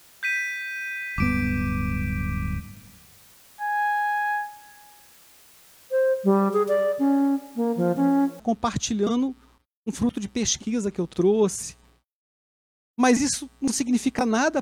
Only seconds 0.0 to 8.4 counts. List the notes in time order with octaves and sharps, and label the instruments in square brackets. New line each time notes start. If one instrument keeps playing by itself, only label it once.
[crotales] G6 B6 D#7
[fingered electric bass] D1 G2 B3 [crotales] D6 D7
[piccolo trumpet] G#5
[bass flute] C5
G3
G#4
D5
C#4
A#3
F3
C#4